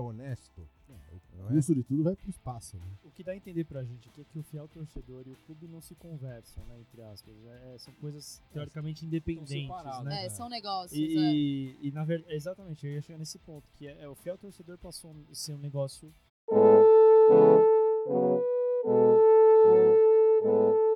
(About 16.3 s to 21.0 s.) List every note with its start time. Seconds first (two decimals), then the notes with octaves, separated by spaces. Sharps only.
16.50 A2 G#3 B3 A4
17.29 C#3 E3 G#3 B3
18.06 C#3 F#3 B3 B4
18.84 B2 G#3 B3 A4
19.63 A2 F#3 B3
20.41 A2 G#3 B3 A4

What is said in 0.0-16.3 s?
honesto? O Não é? custo de tudo vai pro espaço, né? O que dá a entender pra gente aqui é que o fiel torcedor e o clube não se conversam, né? Entre aspas. É, são coisas teoricamente independentes, separados, né? É, são negócios. é. E, e, na verdade, exatamente, eu ia chegar nesse ponto, que é, é o fiel torcedor passou a ser um negócio,